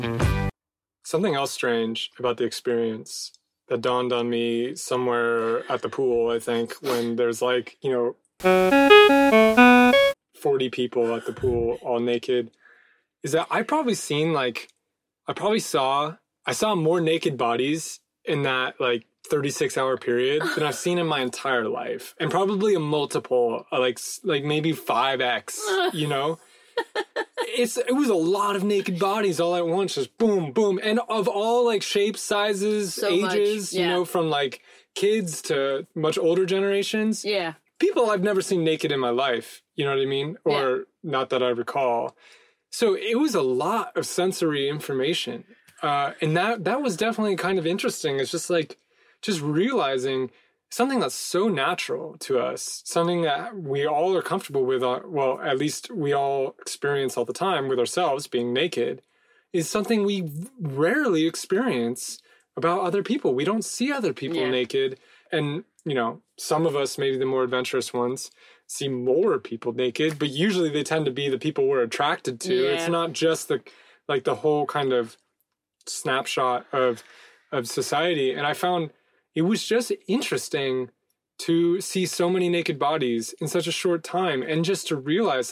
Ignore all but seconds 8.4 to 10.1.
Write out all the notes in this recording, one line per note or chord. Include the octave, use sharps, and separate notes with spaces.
F#3
C#4
G#4
C#4
A3
B3
C#5